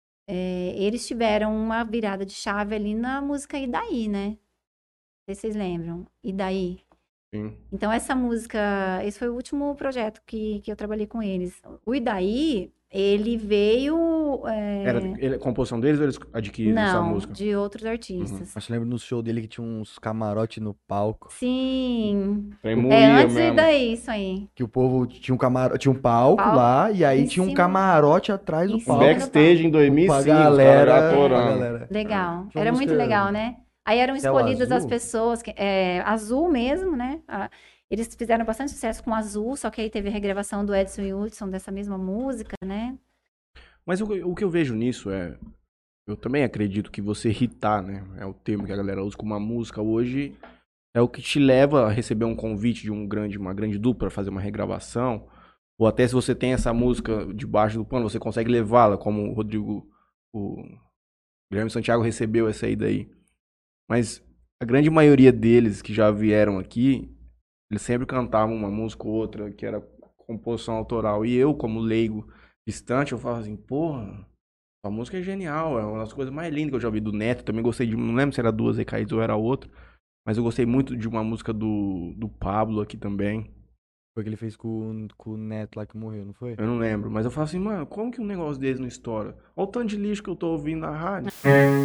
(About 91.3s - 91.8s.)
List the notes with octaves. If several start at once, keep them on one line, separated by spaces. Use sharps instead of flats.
C#3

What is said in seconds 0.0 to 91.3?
é, eles tiveram uma virada de chave ali na música E Daí, né? Não sei se vocês lembram. E Daí? Sim. Então, essa música, esse foi o último projeto que, que eu trabalhei com eles. O Idaí, ele veio. é, Era ele, a composição deles ou eles adquiriram essa não, música? Uhum. de outros artistas. Acho que lembro no show dele que tinha uns camarote no palco. Sim. É antes mesmo. daí, isso aí. Que o povo tinha um, camaro... tinha um palco Palco lá e aí tinha um camarote atrás do palco. do Backstage em Pra 2005, galera, os caras já pra atorando. galera. Legal. Uma Era muito música- legal, né? Aí eram Céu escolhidas as pessoas, que, é, Azul mesmo, né? Ah, eles fizeram bastante sucesso com Azul, só que aí teve a regravação do Edson e Hudson dessa mesma música, né? Mas o, o que eu vejo nisso é. Eu também acredito que você hitar, né? É o termo que a galera usa com uma música hoje. É o que te leva a receber um convite de um grande, uma grande dupla para fazer uma regravação. Ou até se você tem essa música debaixo do pano, você consegue levá-la, como o Rodrigo, o Guilherme Santiago recebeu essa aí daí. Mas a grande maioria deles que já vieram aqui, eles sempre cantavam uma música ou outra que era composição autoral. E eu, como leigo distante, eu falo assim, porra, a música é genial, é uma das coisas mais lindas que eu já ouvi do Neto. Também gostei de, não lembro se era duas recaídas ou era outra, mas eu gostei muito de uma música do, do Pablo aqui também. Foi o que ele fez com, com o Neto lá que morreu, não foi? Eu não lembro, mas eu falo assim, mano, como que um negócio desse não estoura? Olha o tanto de lixo que eu tô ouvindo na rádio.